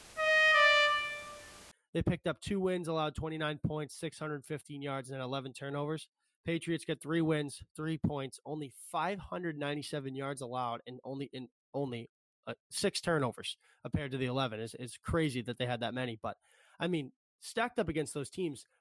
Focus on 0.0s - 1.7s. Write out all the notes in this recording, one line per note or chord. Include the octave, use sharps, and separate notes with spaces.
D#5
D5